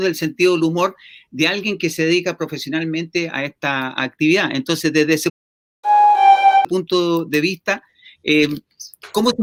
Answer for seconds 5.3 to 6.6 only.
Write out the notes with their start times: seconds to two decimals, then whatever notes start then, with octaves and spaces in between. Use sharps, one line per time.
5.85 G#5
6.17 G5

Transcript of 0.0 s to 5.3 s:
del sentido del humor de alguien que se dedica profesionalmente a esta actividad. Entonces, desde ese